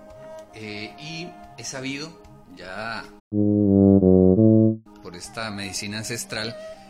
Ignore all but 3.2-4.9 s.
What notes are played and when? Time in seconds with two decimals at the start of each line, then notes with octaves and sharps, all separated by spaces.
3.33 G#2
3.67 G2
4.02 F#2
4.37 A2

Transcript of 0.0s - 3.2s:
Eh, y he sabido ya